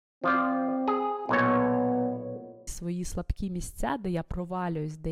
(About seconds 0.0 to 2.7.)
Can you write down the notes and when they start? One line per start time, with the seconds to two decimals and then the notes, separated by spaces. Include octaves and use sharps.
0.24 F3 C4 F4 D5
0.88 G#4
1.29 B1 A#2 B3 C#5